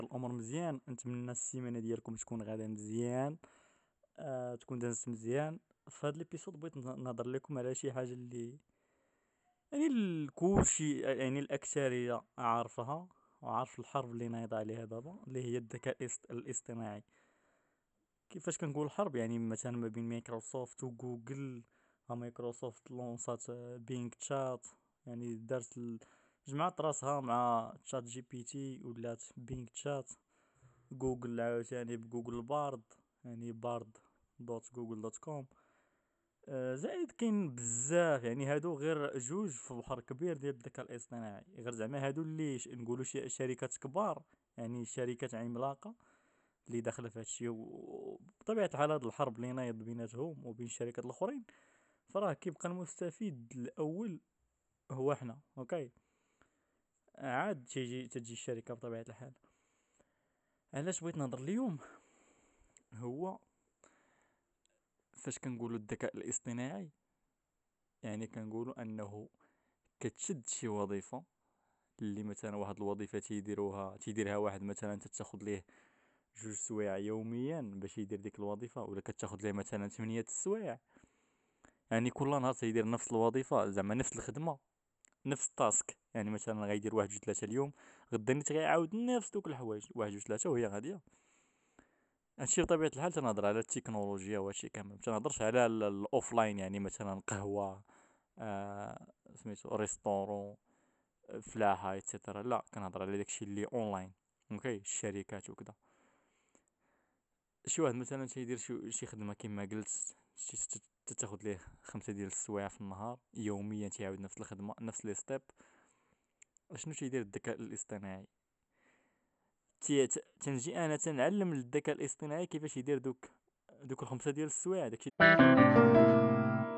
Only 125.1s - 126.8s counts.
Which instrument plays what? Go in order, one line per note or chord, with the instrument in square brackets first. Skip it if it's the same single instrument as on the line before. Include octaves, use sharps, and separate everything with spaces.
[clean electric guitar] E3 G3 [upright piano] E4
[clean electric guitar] C3 E3 [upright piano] C4
[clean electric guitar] A2 C3 [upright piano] D4
[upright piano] A#3
E4